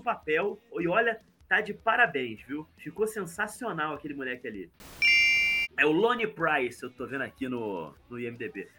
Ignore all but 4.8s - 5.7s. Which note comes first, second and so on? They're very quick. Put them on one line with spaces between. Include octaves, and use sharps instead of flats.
D7 F7 C7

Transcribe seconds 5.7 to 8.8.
É o Lonnie Price, eu tô vendo aqui no, no IMDB.